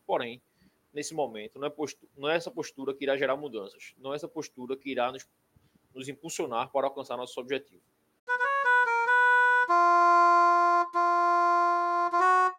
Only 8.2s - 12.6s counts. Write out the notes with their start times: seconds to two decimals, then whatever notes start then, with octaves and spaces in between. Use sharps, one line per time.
8.28 B4
8.39 B4
8.44 C#5
8.65 B4
8.86 A#4
9.07 B4
9.69 F4
10.94 F4
12.12 F4
12.20 F#4